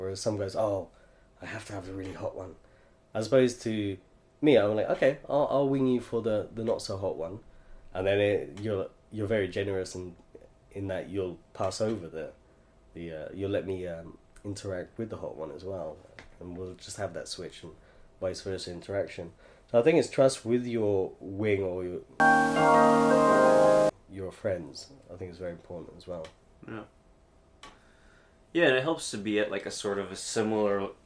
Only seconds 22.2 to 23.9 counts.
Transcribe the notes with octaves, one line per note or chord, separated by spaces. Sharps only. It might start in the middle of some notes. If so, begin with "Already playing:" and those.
Already playing: D#3 A#3 C#4 G5
D#3 A#3 C#4 F5
D#5
C5
C3 D#3 G#3
G#5
G#5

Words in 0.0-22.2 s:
Whereas some guys, oh, I have to have the really hot one, as opposed to me, I'm like, okay, I'll I'll wing you for the the not so hot one, and then it, you're you're very generous in in that you'll pass over the the uh, you'll let me um, interact with the hot one as well, and we'll just have that switch and vice versa interaction. So I think it's trust with your wing or your